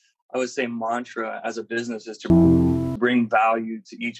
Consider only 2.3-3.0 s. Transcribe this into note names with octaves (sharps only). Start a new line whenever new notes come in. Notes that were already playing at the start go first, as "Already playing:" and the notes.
Already playing: F2 E4
C3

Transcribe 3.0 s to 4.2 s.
bring value to each